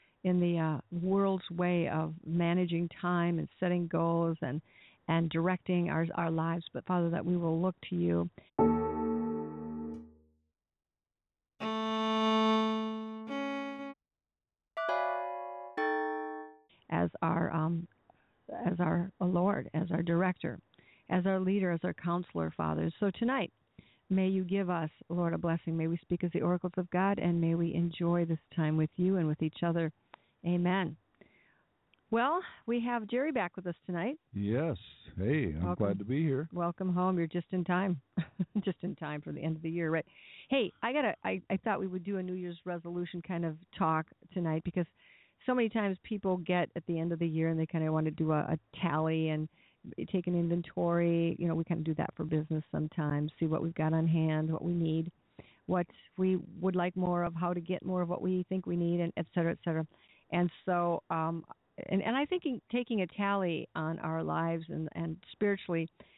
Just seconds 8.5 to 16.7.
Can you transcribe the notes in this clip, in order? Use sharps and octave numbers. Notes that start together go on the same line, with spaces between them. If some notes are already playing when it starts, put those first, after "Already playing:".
D#2 A4
A3
C#4
E5 D6 F#6
F#4 C#5 D5 F5 G#5 B5
D#4 A4 G5 C#6 A6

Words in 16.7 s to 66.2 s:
as our um, as our Lord, as our director, as our leader, as our counselor, Father. So tonight, may you give us, Lord, a blessing. May we speak as the oracles of God, and may we enjoy this time with you and with each other. Amen. Well, we have Jerry back with us tonight. Yes. Hey, I'm Welcome. glad to be here. Welcome home. You're just in time. just in time for the end of the year, right? Hey, I gotta. I I thought we would do a New Year's resolution kind of talk tonight because so many times people get at the end of the year and they kind of want to do a, a tally and take an inventory. You know, we kind of do that for business sometimes. See what we've got on hand, what we need, what we would like more of, how to get more of what we think we need, and et cetera, et cetera. And so, um, and and I think taking a tally on our lives and and spiritually